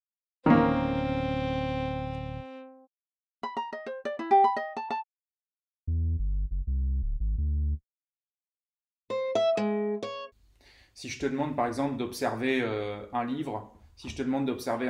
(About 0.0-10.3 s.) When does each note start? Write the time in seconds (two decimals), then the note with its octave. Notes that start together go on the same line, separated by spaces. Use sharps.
0.46 D1 G1 D#3 A#3 C4 C#4
3.43 B5
3.57 A#5
3.73 D#5
3.86 C5
4.05 D5
4.19 E4
4.31 G4
4.44 B5
4.57 D#5
4.77 A5
4.90 A5
5.87 E2
6.19 G1
6.51 F#1
6.67 C2
7.02 D1
7.20 G#1
7.38 D2
9.10 C5
9.35 E5
9.57 G#3
10.03 C#5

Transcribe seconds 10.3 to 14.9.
Si je te demande par exemple d'observer euh, un livre, si je te demande d'observer